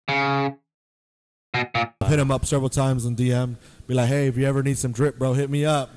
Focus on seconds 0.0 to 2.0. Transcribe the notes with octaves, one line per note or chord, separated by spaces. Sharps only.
C#3
B2
A#2